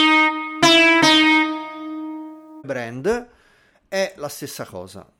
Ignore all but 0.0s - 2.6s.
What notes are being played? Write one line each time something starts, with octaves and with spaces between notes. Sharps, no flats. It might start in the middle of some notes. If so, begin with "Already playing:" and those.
Already playing: D#4
E4
D#4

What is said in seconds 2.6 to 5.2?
brand è la stessa cosa